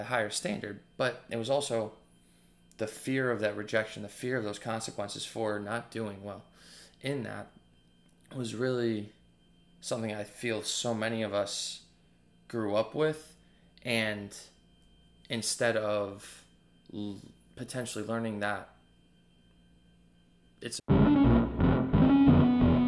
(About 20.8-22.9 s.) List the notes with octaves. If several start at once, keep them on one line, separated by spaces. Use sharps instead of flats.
G1 F2 C#3 G3
G#3
D4
C#4
B1 A#2
G1 F2 C3
A1 G2 D3
C4
C#4
F#1 F2 D3 B3
F1 E2 B2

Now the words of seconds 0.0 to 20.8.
a higher standard, but it was also the fear of that rejection, the fear of those consequences for not doing well in that was really something I feel so many of us grew up with. And instead of l- potentially learning that it's